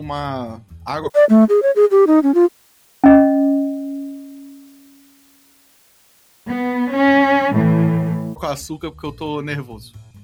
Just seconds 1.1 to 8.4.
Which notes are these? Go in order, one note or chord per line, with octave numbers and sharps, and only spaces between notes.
D5
A3
G#4
C#5
G#4
G4
D#4
C#4
F4
C#4 D#5
B3
C#4
A2 E3